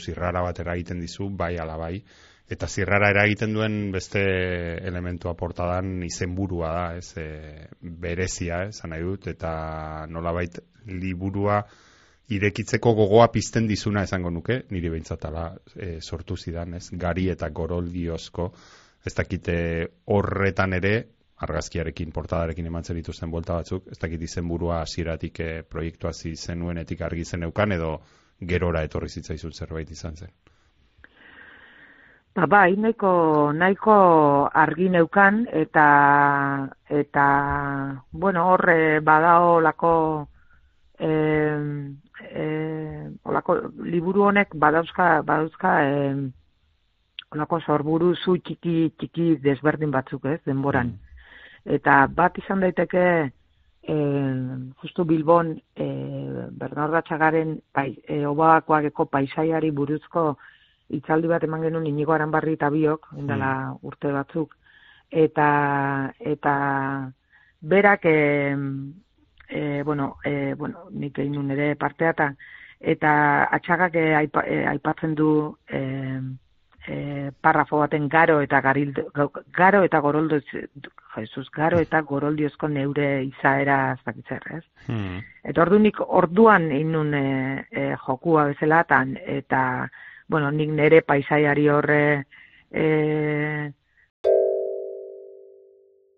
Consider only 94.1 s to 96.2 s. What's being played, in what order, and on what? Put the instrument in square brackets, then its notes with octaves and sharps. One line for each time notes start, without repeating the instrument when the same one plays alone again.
[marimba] G4 A4 B4 C#5 D#5 E5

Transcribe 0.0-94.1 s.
zirrara bat eragiten dizu, bai ala bai, eta zirrara eragiten duen beste elementua portadan izenburua da, ez, e, berezia, ez, nahi dut, eta nolabait liburua irekitzeko gogoa pizten dizuna esango nuke, niri behintzatala e, sortu zidan, ez, gari eta goroldiozko, ez dakite horretan ere, argazkiarekin, portadarekin eman zen dituzten bolta batzuk, ez dakit izenburua hasieratik e, proiektua hasi zenuenetik argi zeneukan, edo gerora etorri zitzaizun zerbait izan zen. Ba, bai, nahiko, nahiko argi neukan, eta, eta, bueno, horre badao lako, eh, eh, olako, liburu honek badauzka, badauzka, eh, olako sorburu zu txiki, txiki desberdin batzuk, ez, denboran. Eta bat izan daiteke, eh, justu Bilbon, eh, Bernardatxagaren pai, eh, obakoageko paisaiari buruzko hitzaldi bat eman genuen inigo aranbarri eta biok, indala urte batzuk, eta, eta berak, e, e, bueno, e, bueno, nik egin nuen ere partea, eta, eta atxagak e, aipa, e, aipatzen du e, e, parrafo baten garo eta garil, garo eta goroldo, Jesus, garo eta goroldiozko neure izaera ez dakit zer, ez? Hmm. Eta ordu nik orduan inun e, e, jokua bezala, tan, eta, bueno, nik nere paisaiari horre e,